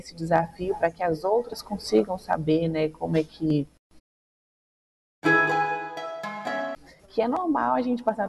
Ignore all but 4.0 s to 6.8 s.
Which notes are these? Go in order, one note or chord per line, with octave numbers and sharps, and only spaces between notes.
A2 D#3 E4 G#4 B4
G#4 B4 G#5
E5
G#3
B3 C#4 E5